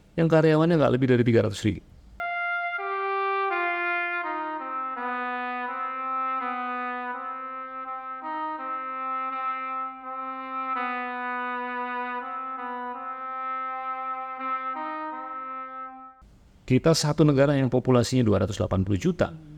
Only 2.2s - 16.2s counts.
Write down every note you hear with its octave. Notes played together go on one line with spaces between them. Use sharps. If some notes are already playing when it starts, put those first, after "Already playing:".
Already playing: F5
G4
F4
D#4
C4
B3
C4
B3
C4
C4
D#4
C4
C4
C4
B3
C4
B3
C4
C4
D#4
C4